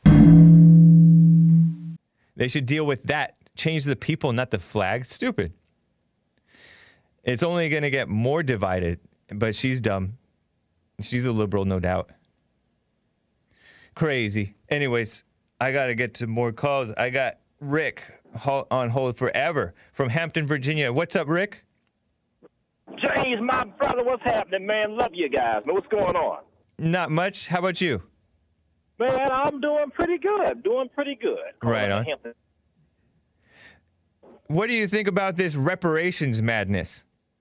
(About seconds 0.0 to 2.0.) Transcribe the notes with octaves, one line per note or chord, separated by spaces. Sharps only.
E3 D4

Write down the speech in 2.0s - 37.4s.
They should deal with that. Change the people, not the flag. Stupid. It's only going to get more divided, but she's dumb. She's a liberal, no doubt. Crazy. Anyways, I got to get to more calls. I got Rick on hold forever from Hampton, Virginia. What's up, Rick? James, my brother, what's happening, man? Love you guys. Man, what's going on? Not much. How about you? Man, I'm doing pretty good. Doing pretty good. Right on. What do you think about this reparations madness?